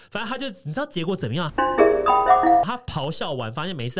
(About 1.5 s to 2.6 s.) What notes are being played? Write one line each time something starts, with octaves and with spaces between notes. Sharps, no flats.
D4 F4 C5 C6
E4 G4 G#4 A#4 D5 E5
G5 B5 D#6
C5 E5 F#5 D6
E4 F5